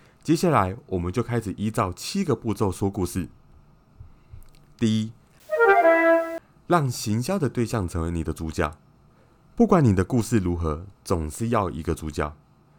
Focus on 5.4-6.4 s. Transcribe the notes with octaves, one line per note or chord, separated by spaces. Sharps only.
D#5
A#4
G4
F5
E4